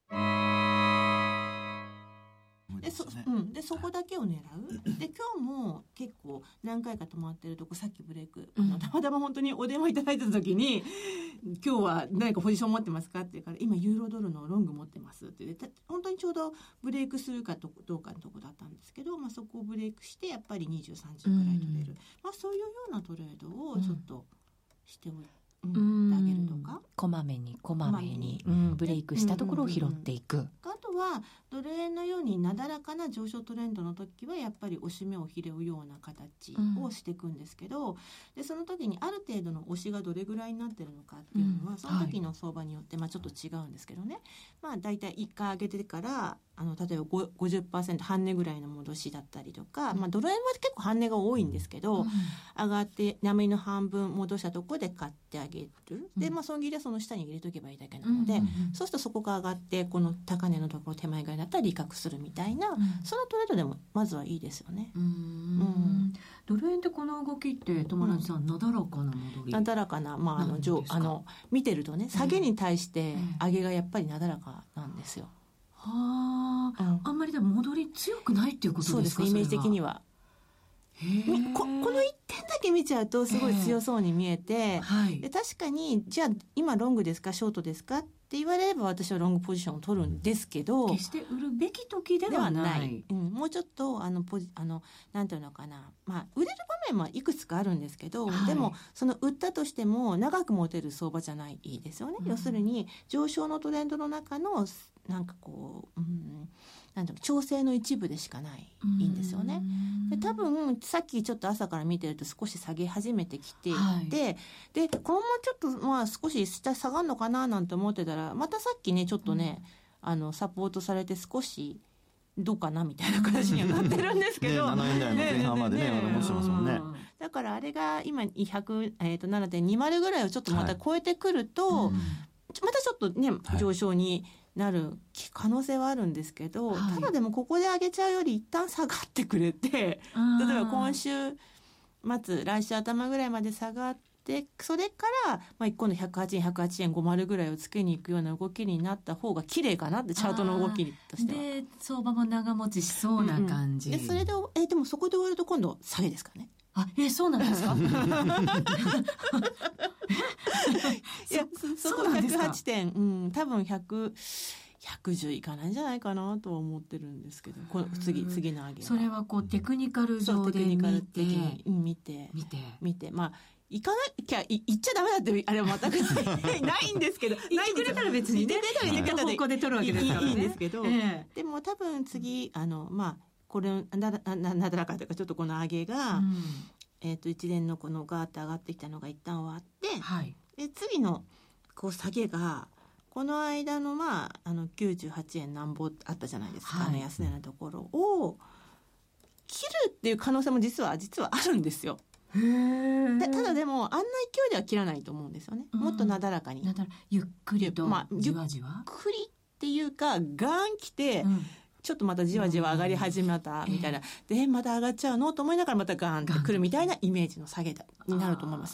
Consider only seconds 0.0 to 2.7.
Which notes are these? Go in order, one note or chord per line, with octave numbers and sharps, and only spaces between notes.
G#2 C#5 E5 B5 C6 D#6